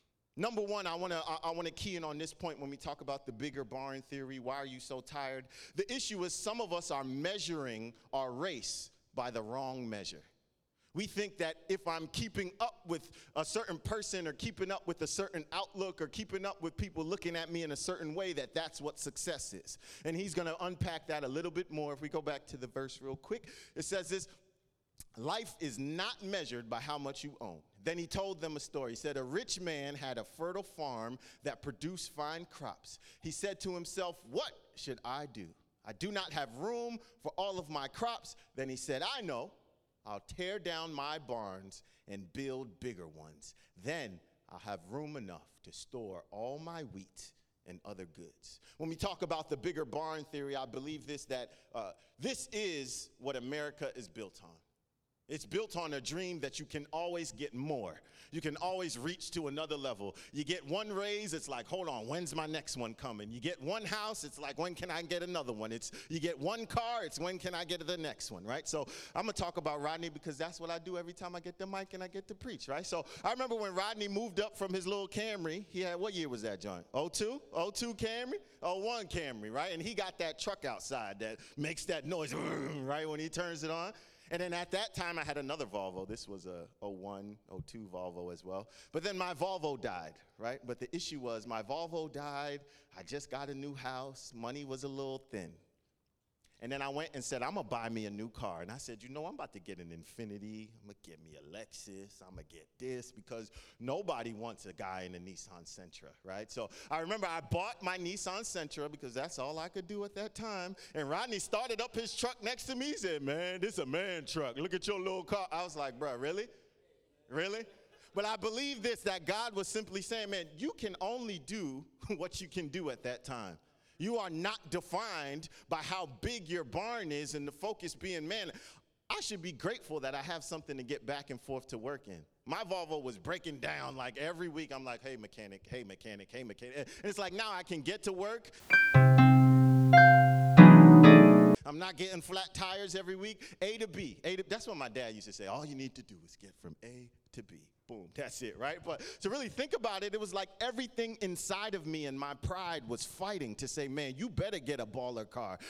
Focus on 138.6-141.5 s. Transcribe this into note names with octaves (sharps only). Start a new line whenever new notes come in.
G6 D7
C3
C4
F5 G6
E3 F#3 G#3 B3 D4 D#4
A3 G#4 D5 D#5